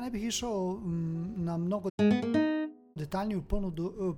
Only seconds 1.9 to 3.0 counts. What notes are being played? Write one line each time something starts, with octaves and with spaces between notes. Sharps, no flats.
G#3
B3
A#3
D#4